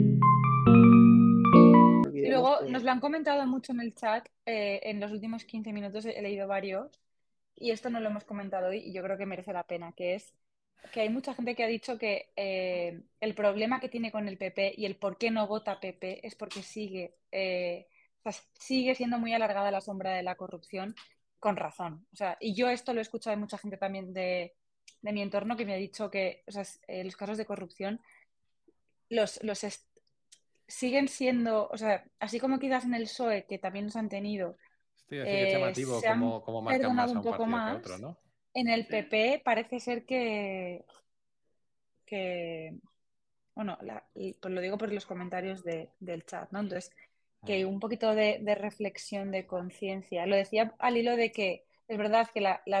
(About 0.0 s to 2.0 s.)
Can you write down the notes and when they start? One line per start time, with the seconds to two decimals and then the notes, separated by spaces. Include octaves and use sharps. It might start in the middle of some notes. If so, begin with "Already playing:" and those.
Already playing: C3 E3 G#3
0.22 C6
0.44 D6
0.66 A#2 F#3 A#3 E6
0.74 D#6
0.84 D6
0.93 D#6
1.45 D6
1.53 F3 A#3 D4 C#6
1.74 B5